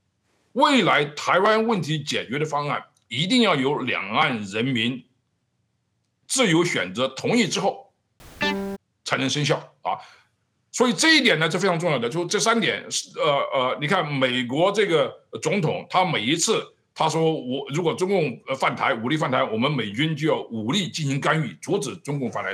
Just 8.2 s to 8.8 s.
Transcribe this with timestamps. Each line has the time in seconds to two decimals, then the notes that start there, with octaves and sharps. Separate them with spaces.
8.42 G3 D4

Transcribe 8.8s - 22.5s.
才能生效啊！所以这一点呢是非常重要的。就这三点，呃呃，你看美国这个总统，他每一次他说我如果中共犯台，武力犯台，我们美军就要武力进行干预，阻止中共犯台。